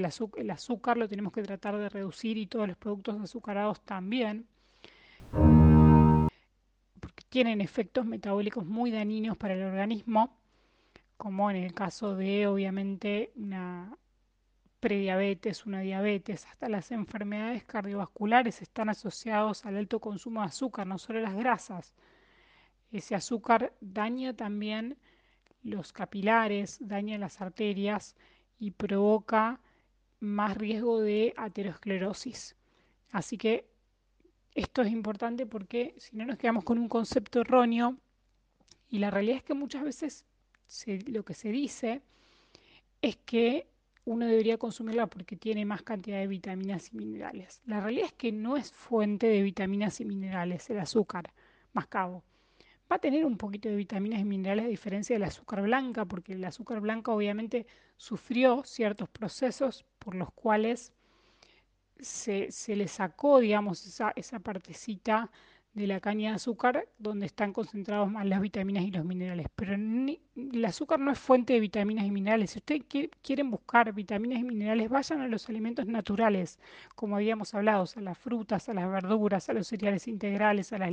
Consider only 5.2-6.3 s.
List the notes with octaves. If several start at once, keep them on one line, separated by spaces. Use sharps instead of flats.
D#2 D#4